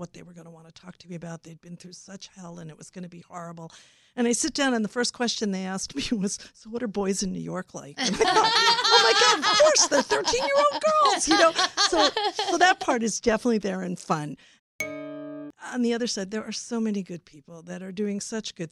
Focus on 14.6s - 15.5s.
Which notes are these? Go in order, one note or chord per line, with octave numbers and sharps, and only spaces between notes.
D3 D#5 C#7